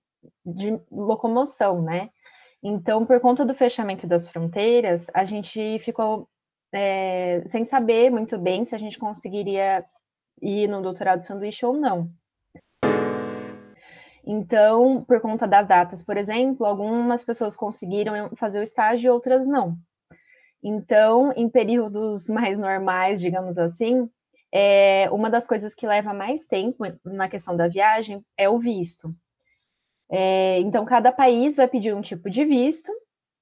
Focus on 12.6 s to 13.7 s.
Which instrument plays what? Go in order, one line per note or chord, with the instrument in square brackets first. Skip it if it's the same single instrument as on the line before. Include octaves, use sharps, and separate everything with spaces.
[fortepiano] G#2 B2 D3 G#3